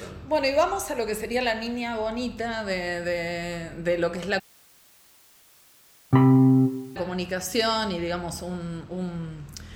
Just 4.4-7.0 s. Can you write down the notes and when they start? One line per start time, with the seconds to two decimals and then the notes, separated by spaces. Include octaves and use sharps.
6.13 C3 B5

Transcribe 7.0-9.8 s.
comunicación y digamos un,